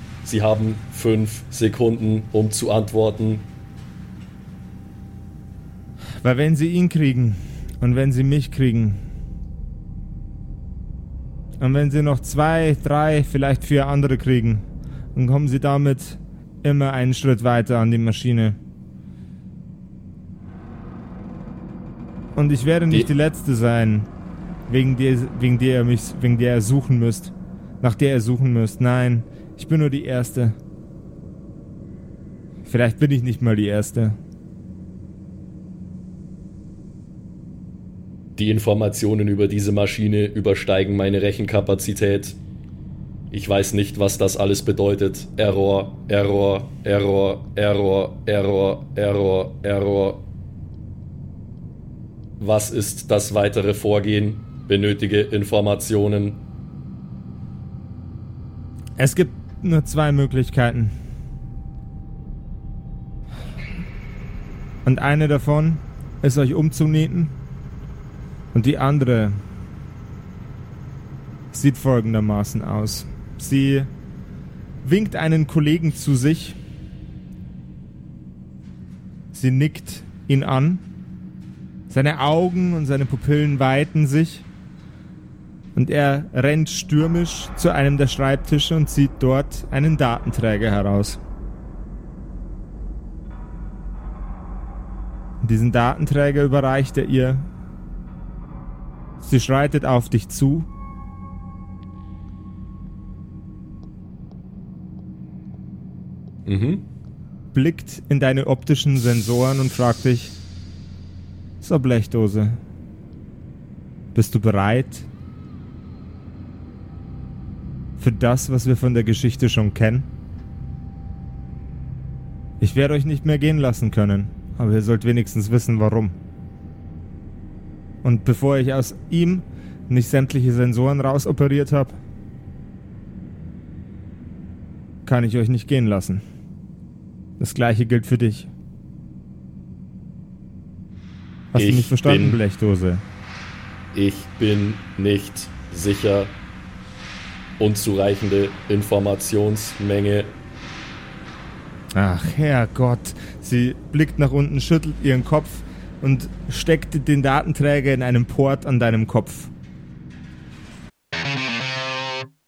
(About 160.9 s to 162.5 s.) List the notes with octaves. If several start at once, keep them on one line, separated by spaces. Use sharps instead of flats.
E2
C#3
C3
A#2
C3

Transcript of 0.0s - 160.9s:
Sie haben fünf Sekunden, um zu antworten. Weil wenn sie ihn kriegen und wenn sie mich kriegen und wenn sie noch zwei, drei, vielleicht vier andere kriegen, dann kommen sie damit immer einen Schritt weiter an die Maschine. Und ich werde nicht Die- die Letzte sein, wegen der, wegen der ihr mich, wegen der ihr suchen müsst, nach der ihr suchen müsst. Nein, ich bin nur die Erste. Vielleicht bin ich nicht mal die Erste. Die Informationen über diese Maschine übersteigen meine Rechenkapazität. Ich weiß nicht, was das alles bedeutet. Error, Error, Error, Error, Error, Error, Error. Was ist das weitere Vorgehen? Benötige Informationen. Es gibt nur zwei Möglichkeiten. Und eine davon ist euch umzunieten. Und die andere sieht folgendermaßen aus. Sie winkt einen Kollegen zu sich. Sie nickt ihn an. Seine Augen und seine Pupillen weiten sich. Und er rennt stürmisch zu einem der Schreibtische und zieht dort einen Datenträger heraus. Diesen Datenträger überreicht er ihr. Sie schreitet auf dich zu. Mhm. blickt in deine optischen Sensoren und fragt dich, so Blechdose, bist du bereit für das, was wir von der Geschichte schon kennen? Ich werde euch nicht mehr gehen lassen können, aber ihr sollt wenigstens wissen, warum. Und bevor ich aus ihm nicht sämtliche Sensoren rausoperiert habe, kann ich euch nicht gehen lassen. Das gleiche gilt für dich. Hast du Ich nicht verstanden, bin- Blechdose? Ich bin nicht sicher. Unzureichende Informationsmenge. Ach, Herrgott. Sie blickt nach unten, schüttelt ihren Kopf und steckt den Datenträger in einem Port an deinem Kopf.